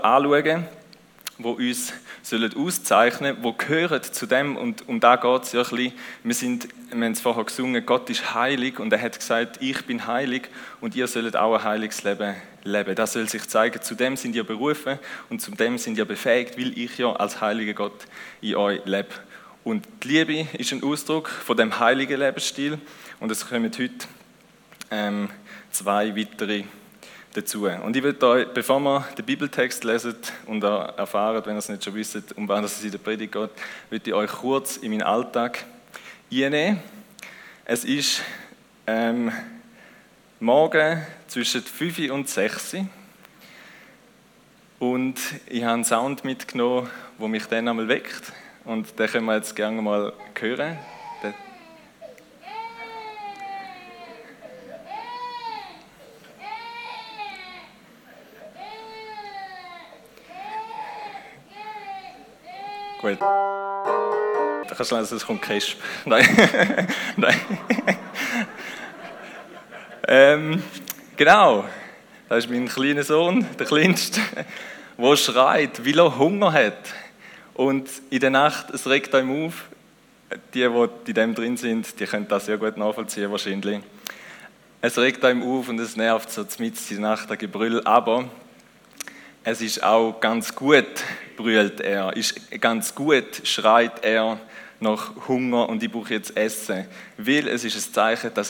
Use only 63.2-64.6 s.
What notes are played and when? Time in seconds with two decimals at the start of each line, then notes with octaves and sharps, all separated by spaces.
63.21 G3 B5
63.85 G#3 A#3 D5 C6
64.12 G#3
64.34 A#3 D4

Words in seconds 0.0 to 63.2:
anschauen, die uns sollen auszeichnen die gehören zu dem, und um da geht es ja ein bisschen. Wir, sind, wir haben es vorher gesungen, Gott ist heilig und er hat gesagt, ich bin heilig und ihr sollt auch ein heiliges Leben leben. Das soll sich zeigen, zu dem sind ihr berufen und zu dem sind ihr befähigt, weil ich ja als heiliger Gott in euch lebe. Und die Liebe ist ein Ausdruck von dem heiligen Lebensstil und es kommen heute ähm, zwei weitere dazu. Und ich würde euch, bevor wir den Bibeltext lesen und erfahren, wenn ihr es nicht schon wisst, um was es in der Predigt geht, würde ich euch kurz in meinen Alltag einnehmen. Es ist ähm, morgen zwischen 5 und 6 und ich habe einen Sound mitgenommen, der mich dann einmal weckt und den können wir jetzt gerne mal hören. Gut,